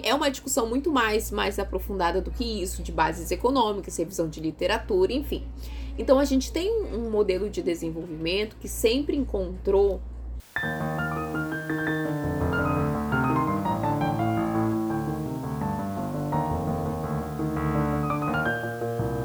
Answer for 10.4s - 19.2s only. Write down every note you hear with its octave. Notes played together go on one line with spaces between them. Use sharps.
A6
D#2 G6
D#2
D#2 F6
D6
D#3 D#6
D#3 F6
D#3 G6
D#3 A6
G6
D#3 A6
D3
F1
F1
F6
D3
D#6
D2
D2
C3 F6
D#6
D#3
C6
G2 C6
A1 A#5
D3 A5
A1 G5
A2 F5
A1
A2
A2
D2 G5
D#3
C3
D2
G2 A5
G2
G1
D3
D#2 A#5
F1
D#2
D#2
D2
D2
D#3
D2
D3
D3
D#6
D3 D6
D#6
D#2
F6
A#2 G6
A#2
A#2
C2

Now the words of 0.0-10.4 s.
é uma discussão muito mais, mais aprofundada do que isso, de bases econômicas, revisão de literatura, enfim. Então, a gente tem um modelo de desenvolvimento que sempre encontrou